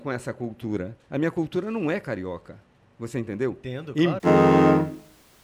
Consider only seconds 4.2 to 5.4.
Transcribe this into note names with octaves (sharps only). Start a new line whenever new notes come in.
F2 D#3 G#3 D#4